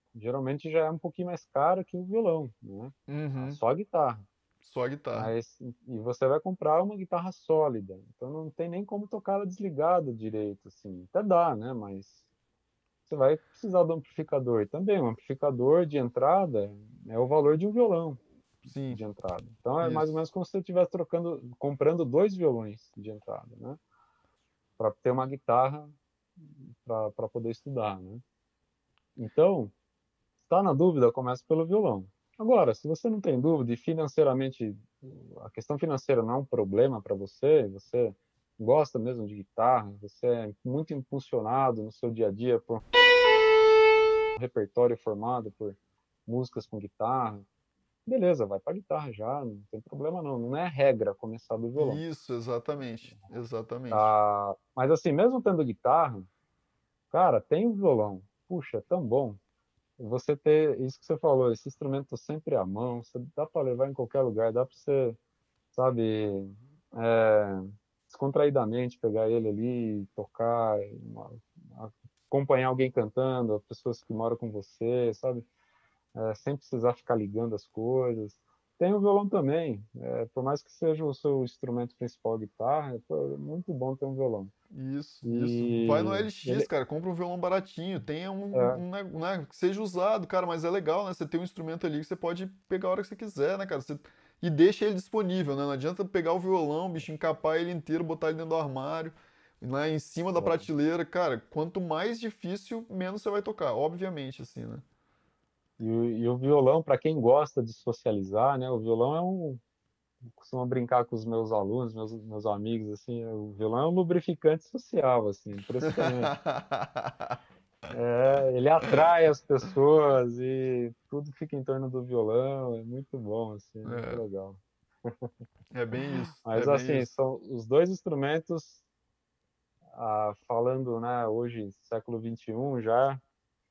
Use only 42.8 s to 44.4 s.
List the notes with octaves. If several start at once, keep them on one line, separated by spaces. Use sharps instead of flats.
B4
A4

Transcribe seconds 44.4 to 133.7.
repertório formado por músicas com guitarra, beleza, vai para guitarra já, não tem problema não, não é regra começar do violão. Isso, exatamente, exatamente. Ah, mas assim, mesmo tendo guitarra, cara, tem o violão, puxa, é tão bom, você ter isso que você falou, esse instrumento sempre à mão, você dá para levar em qualquer lugar, dá para você, sabe, é, descontraidamente pegar ele ali, tocar, uma, acompanhar alguém cantando, pessoas que moram com você, sabe, é, sem precisar ficar ligando as coisas. Tem o violão também, é, por mais que seja o seu instrumento principal a guitarra, é muito bom ter um violão. Isso, e... isso. Vai no LX, ele... cara, compra um violão baratinho, tenha um, é. um né, né, que seja usado, cara, mas é legal, né? Você tem um instrumento ali que você pode pegar a hora que você quiser, né, cara? Você... E deixa ele disponível, né? Não adianta pegar o violão, bicho, encapar ele inteiro, botar ele dentro do armário, né, em cima da é. prateleira. Cara, quanto mais difícil, menos você vai tocar, obviamente, assim, né? E, e o violão, para quem gosta de socializar, né? O violão é um. Costumo brincar com os meus alunos, meus, meus amigos, assim. O violão é um lubrificante social, assim, impressionante. É, ele atrai as pessoas e tudo fica em torno do violão, é muito bom, assim, é. muito legal. É bem isso. Mas é assim, isso. são os dois instrumentos, ah, falando, né, hoje, século XXI já,